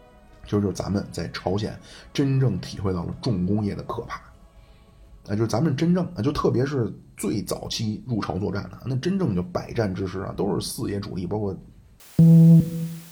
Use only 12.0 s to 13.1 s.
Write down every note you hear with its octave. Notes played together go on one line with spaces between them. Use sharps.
E3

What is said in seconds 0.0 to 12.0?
就是咱们在朝鲜真正体会到了重工业的可怕啊，就是咱们真正啊，就特别是最早期入朝作战的那真正就百战之师啊，都是四野主力，包括